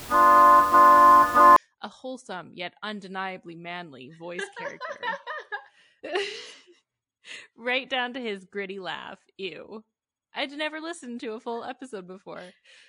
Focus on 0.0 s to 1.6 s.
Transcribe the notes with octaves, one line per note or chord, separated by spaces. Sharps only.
B3 D4 F4
B3 D4 F4
B3 D4 F4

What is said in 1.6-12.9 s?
a wholesome yet undeniably manly voice character. right down to his gritty laugh. Ew. I'd never listened to a full episode before.